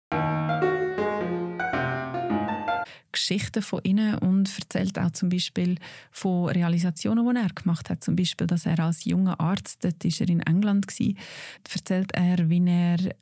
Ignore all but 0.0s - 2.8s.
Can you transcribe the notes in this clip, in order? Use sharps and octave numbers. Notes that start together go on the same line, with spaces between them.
D#2
F5
F#4
G#3
F3
F#5
C3
F4
G#2
A5
F5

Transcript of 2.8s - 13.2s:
Geschichten von ihnen und erzählt auch zum Beispiel von Realisationen, die er gemacht hat. Zum Beispiel, dass er als junger Arzt, dort war er in England, erzählt er, wie er